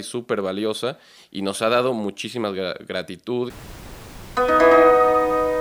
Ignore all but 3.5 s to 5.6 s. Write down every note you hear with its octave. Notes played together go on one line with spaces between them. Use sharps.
B3
D#4
E3
D#4